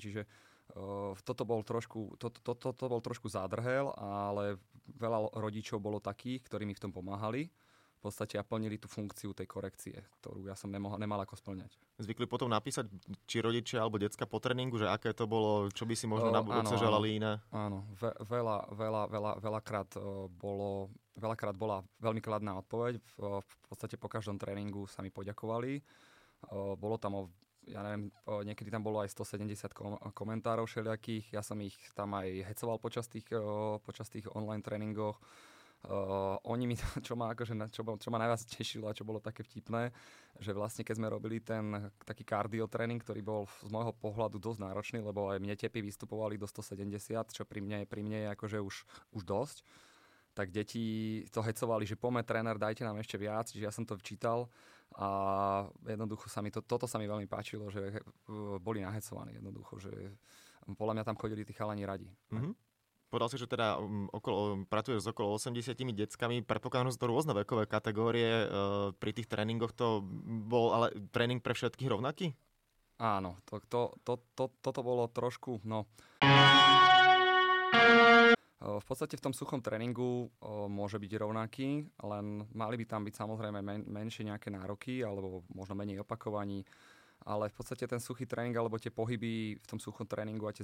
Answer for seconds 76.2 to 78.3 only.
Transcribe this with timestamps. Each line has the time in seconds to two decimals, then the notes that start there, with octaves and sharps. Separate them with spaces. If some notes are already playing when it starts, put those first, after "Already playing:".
76.23 C#3
76.37 F#4
77.74 A#3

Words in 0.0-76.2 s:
čiže uh, toto bol trošku, to, to, to, to bol trošku zádrhel, ale veľa rodičov bolo takých, ktorí mi v tom pomáhali v podstate a plnili tú funkciu tej korekcie, ktorú ja som nemohol, nemal ako splňať. Zvykli potom napísať, či rodičia alebo decka po tréningu, že aké to bolo, čo by si možno na budúce želali iné? Áno, ve, veľa, veľa, veľa, veľakrát bolo, veľakrát bola veľmi kladná odpoveď. V, v podstate po každom tréningu sa mi poďakovali. Bolo tam o ja neviem, niekedy tam bolo aj 170 kom- komentárov všelijakých, ja som ich tam aj hecoval počas tých, počas tých online tréningoch Uh, oni mi, čo ma, akože, čo, čo ma najviac tešilo a čo bolo také vtipné, že vlastne keď sme robili ten taký tréning, ktorý bol z môjho pohľadu dosť náročný, lebo aj mne tepy vystupovali do 170, čo pri mne, pri mne je akože už, už dosť, tak deti to hecovali, že poďme tréner, dajte nám ešte viac, čiže ja som to včítal a jednoducho sa mi to, toto sa mi veľmi páčilo, že boli nahecovaní jednoducho, že podľa mňa tam chodili tí chalani radi. Mm-hmm. Povedal si, že teda um, okolo, pracuješ s okolo 80 deckami, predpokladám, že to rôzne vekové kategórie. Uh, pri tých tréningoch to bol ale tréning pre všetkých rovnaký? Áno, to, to, to, to, toto bolo trošku, no